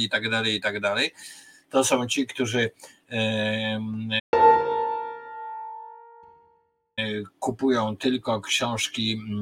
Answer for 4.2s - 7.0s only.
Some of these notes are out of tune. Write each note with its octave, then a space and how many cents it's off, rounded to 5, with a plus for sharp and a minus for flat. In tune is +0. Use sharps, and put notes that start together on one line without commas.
A#4 +0 A5 +0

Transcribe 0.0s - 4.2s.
i tak dalej, i tak dalej. To są ci, którzy e,